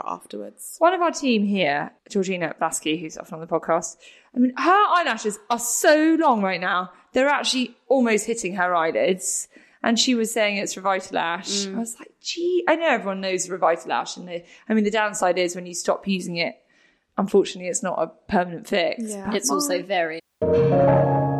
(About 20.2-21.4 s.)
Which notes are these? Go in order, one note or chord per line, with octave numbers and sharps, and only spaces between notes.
F2 A#4 D#5
C#3
F3 C#5 F5
C#3 D#5 G#5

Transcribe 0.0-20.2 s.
afterwards. One of our team here, Georgina Blasky, who's often on the podcast, I mean, her eyelashes are so long right now. They're actually almost hitting her eyelids. And she was saying it's Revitalash. Mm. I was like, gee, I know everyone knows Revitalash. And the, I mean, the downside is when you stop using it, unfortunately, it's not a permanent fix. Yeah. It's also very